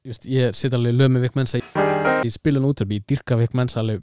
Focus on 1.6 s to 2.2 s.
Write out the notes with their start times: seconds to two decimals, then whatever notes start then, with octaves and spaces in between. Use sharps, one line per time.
1.75 D#3 G3 D4 G#4
2.05 C4 D#4 A#4